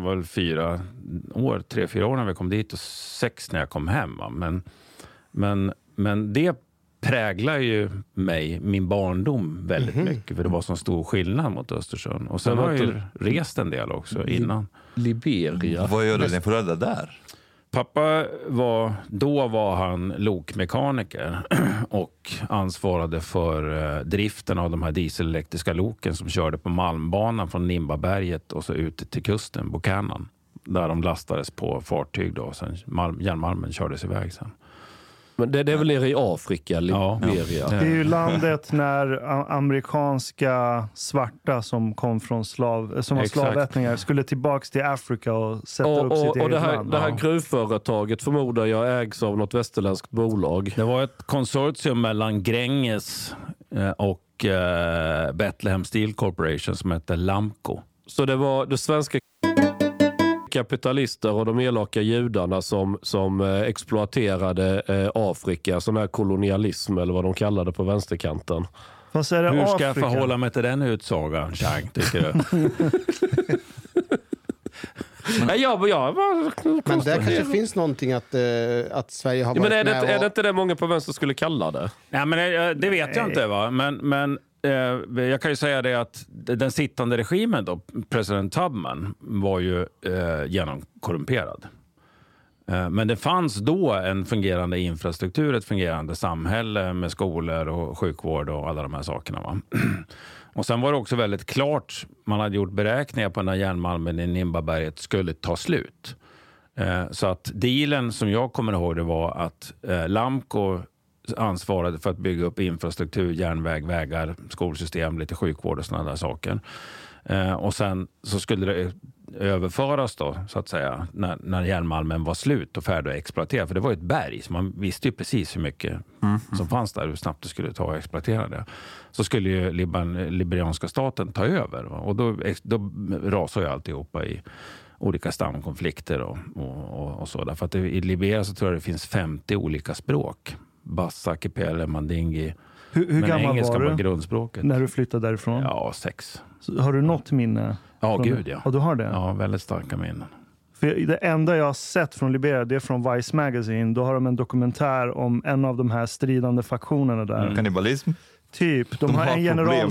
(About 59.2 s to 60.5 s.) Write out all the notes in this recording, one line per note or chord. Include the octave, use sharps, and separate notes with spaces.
E4
C#4
D4
D4
D4
E4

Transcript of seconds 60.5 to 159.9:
kapitalister och de elaka judarna som, som eh, exploaterade eh, Afrika, sån här kolonialism eller vad de kallade på vänsterkanten. Hur ska jag Afrika? förhålla mig till den utsagan, Chang, tycker du? Nej, jag, jag var Men där kanske finns någonting att, eh, att Sverige har Ja, varit men är det, med inte- är och... det inte det många på vänster skulle kalla det? Nej, men det, det vet jag inte. Va? Men, men eh, jag kan ju säga det att den sittande regimen, då, president Tubman, var ju eh, genomkorrumperad. Eh, Men det fanns då en fungerande infrastruktur, ett fungerande samhälle med skolor och sjukvård och alla de här sakerna. Va? Och Sen var det också väldigt klart, man hade gjort beräkningar på när järnmalmen i Nimbaberget skulle ta slut. Eh, så att dealen som jag kommer ihåg det var att eh, Lamco ansvarade för att bygga upp infrastruktur, järnväg, vägar, skolsystem, lite sjukvård och sådana där saker. Eh, och sen så skulle det överföras då, så att säga, när, när järnmalmen var slut och färdig att exploatera. För det var ju ett berg, så man visste ju precis hur mycket som fanns där, hur snabbt det skulle ta att exploatera det. Så skulle ju Liban, liberianska staten ta över. Och då, då rasade ju alltihopa i olika stamkonflikter och, och, och, och så. Därför att i Liberia så tror jag det finns 50 olika språk. Bassa, Kipele, Mandingi. Hur, hur Men gammal engelska var var du grundspråket. när du flyttade därifrån? Ja, sex. Så Har du något minne? Ja, från gud det? ja. Ja, du har det? Ja, väldigt starka minnen. För det enda jag har sett från Liberia det är från Vice Magazine. Då har de en dokumentär om en av de här stridande faktionerna där. Mm. Kannibalism? Typ. De, De har har en general